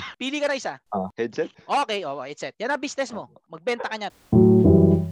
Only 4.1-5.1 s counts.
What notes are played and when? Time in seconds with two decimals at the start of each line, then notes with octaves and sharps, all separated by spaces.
4.32 A2 F#3
4.64 F#2 E3 G3